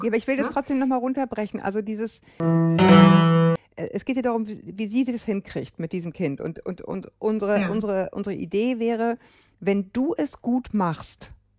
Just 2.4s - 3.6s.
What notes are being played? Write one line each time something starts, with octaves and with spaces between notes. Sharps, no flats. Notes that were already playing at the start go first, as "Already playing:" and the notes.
Already playing: E3
F#3
E3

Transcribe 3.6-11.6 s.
äh, es geht ja darum, wie, wie sie das hinkriegt mit diesem Kind. Und, und, und unsere, ja. unsere, unsere Idee wäre, wenn du es gut machst